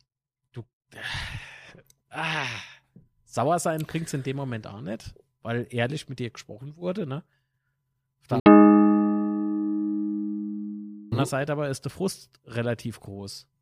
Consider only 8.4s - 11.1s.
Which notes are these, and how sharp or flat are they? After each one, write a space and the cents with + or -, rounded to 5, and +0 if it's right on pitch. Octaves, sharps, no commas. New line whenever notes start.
G#3 +0 D#4 +0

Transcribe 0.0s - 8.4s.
Du, ah, sauer sein bringt's in dem Moment auch nicht, weil ehrlich mit dir gesprochen wurde, ne? Auf der Mhm.